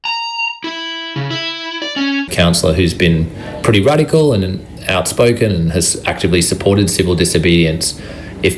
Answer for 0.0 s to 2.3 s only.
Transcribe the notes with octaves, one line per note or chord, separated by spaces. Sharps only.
A#5
E4
C#3
E4
D5
C#4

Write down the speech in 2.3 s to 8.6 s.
councillor who's been pretty radical and outspoken and has actively supported civil disobedience, if